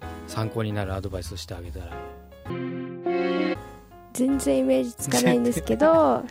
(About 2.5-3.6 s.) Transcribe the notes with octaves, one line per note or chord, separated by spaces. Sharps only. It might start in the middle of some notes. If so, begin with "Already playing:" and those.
Already playing: C3 F3 C4 F4
F#3 C#4 F4 F#4 C5
D#4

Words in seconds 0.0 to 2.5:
参考になるアドバイスしてあげたら